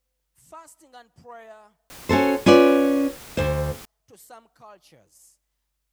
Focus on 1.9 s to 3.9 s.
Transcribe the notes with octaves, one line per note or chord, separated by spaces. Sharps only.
C#4 F#4 A4 C5
C#4 F4 B4 D5
D2 C5